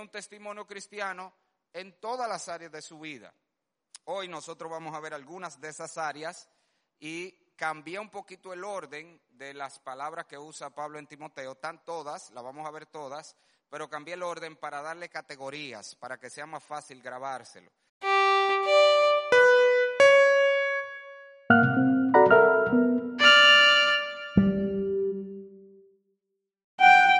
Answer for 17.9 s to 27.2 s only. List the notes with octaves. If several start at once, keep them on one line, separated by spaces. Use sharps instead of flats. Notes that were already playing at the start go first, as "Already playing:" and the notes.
G4
D5
B4
C#5
A2 A#3 F5 F#5 F6 F#6
C3
C4
F#4 A4 D5 F#5 A#5 B5
A4 A#4 E5 F6
B3
D5 F6
G3
F#5 G5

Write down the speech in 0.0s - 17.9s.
un testimonio cristiano en todas las áreas de su vida. Hoy nosotros vamos a ver algunas de esas áreas y cambia un poquito el orden de las palabras que usa Pablo en Timoteo, están todas, las vamos a ver todas, pero cambié el orden para darle categorías, para que sea más fácil grabárselo.